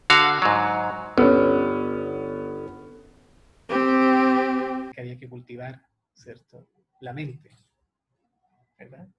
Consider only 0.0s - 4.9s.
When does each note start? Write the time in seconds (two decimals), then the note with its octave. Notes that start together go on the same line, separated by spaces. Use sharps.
0.10 D3 F#4 F5
0.42 G#2 F#3
1.18 G1 B3 C#4
3.69 C4 G4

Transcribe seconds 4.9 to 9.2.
que había que cultivar, ¿cierto? La mente, ¿verdad?